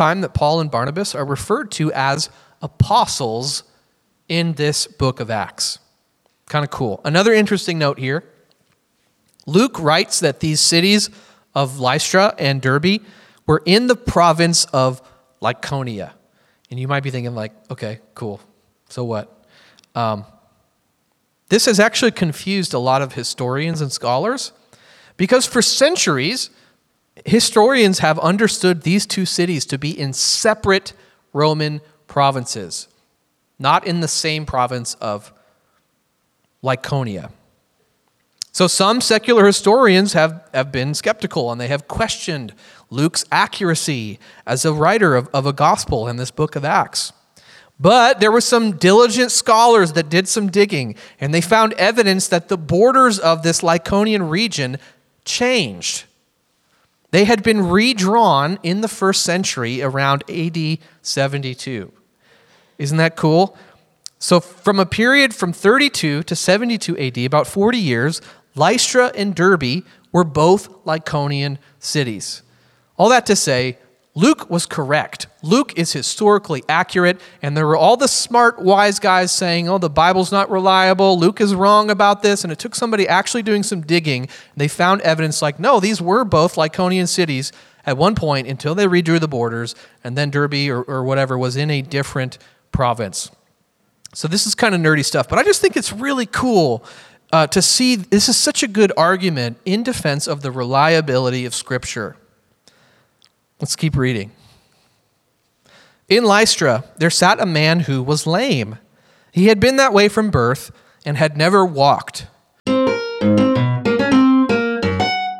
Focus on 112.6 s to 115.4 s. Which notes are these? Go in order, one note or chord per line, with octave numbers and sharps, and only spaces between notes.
C4
A#4
G#2
C4
B2
A#3
C#4
C4
A#3
F#2
F#5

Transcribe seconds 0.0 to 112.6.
time that Paul and Barnabas are referred to as apostles in this book of Acts. Kind of cool. Another interesting note here Luke writes that these cities of Lystra and Derbe were in the province of Lycaonia. And you might be thinking, like, okay, cool. So what? Um, this has actually confused a lot of historians and scholars because for centuries, historians have understood these two cities to be in separate Roman provinces not in the same province of Lycaonia. So some secular historians have, have been skeptical and they have questioned Luke's accuracy as a writer of, of a gospel in this book of Acts. But there were some diligent scholars that did some digging, and they found evidence that the borders of this Lycaonian region changed. They had been redrawn in the first century around AD 72. Isn't that cool? So, from a period from 32 to 72 AD, about 40 years, Lystra and Derbe were both Lycaonian cities. All that to say, Luke was correct. Luke is historically accurate, and there were all the smart, wise guys saying, oh, the Bible's not reliable, Luke is wrong about this, and it took somebody actually doing some digging. They found evidence like, no, these were both Lycaonian cities at one point until they redrew the borders, and then Derbe or, or whatever was in a different province. So this is kind of nerdy stuff, but I just think it's really cool uh, to see this is such a good argument in defense of the reliability of Scripture. Let's keep reading. In Lystra, there sat a man who was lame. He had been that way from birth and had never walked.